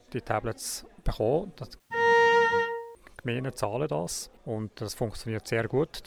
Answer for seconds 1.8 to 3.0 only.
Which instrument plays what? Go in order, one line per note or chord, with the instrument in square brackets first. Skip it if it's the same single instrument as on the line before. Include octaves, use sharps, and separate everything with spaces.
[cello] A#4